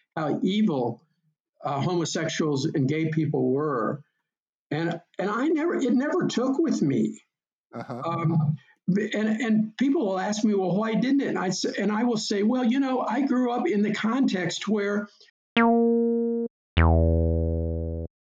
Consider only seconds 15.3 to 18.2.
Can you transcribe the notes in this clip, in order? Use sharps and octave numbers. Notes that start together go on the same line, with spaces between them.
A#3
E2